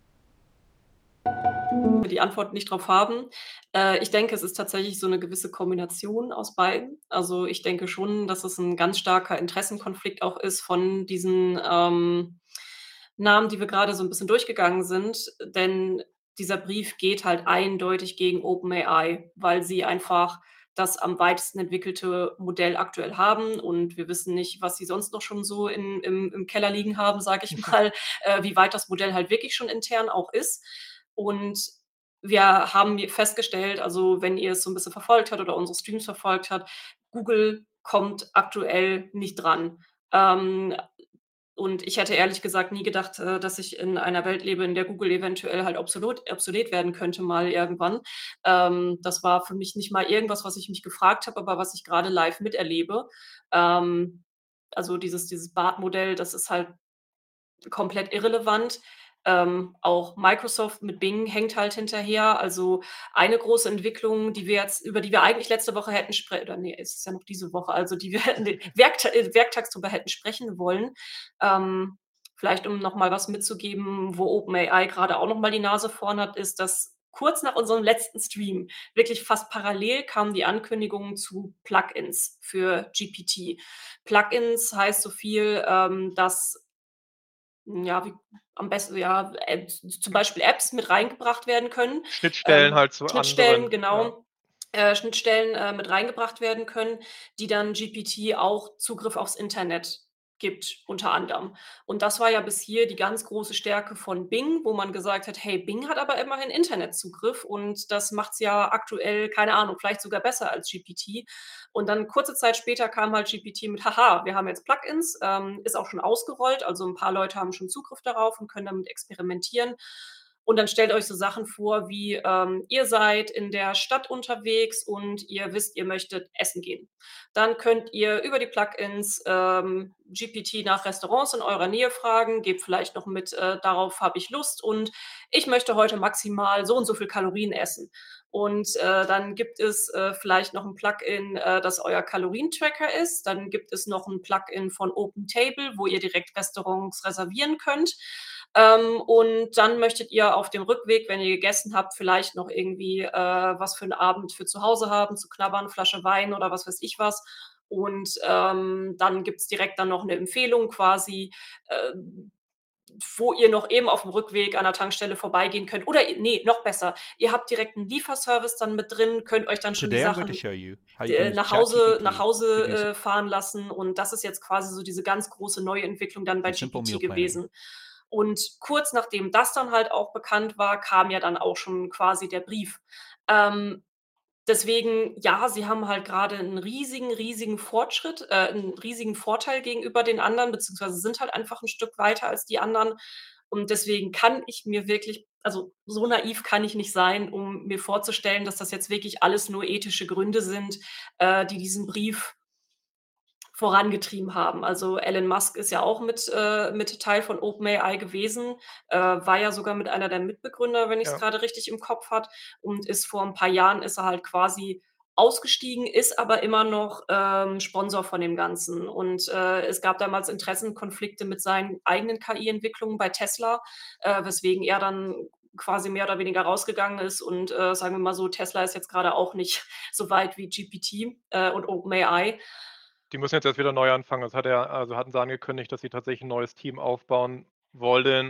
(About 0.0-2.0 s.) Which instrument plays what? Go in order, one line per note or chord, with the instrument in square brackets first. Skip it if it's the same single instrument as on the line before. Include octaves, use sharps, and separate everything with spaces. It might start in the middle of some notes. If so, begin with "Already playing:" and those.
[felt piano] F#5
F#5
B3
A3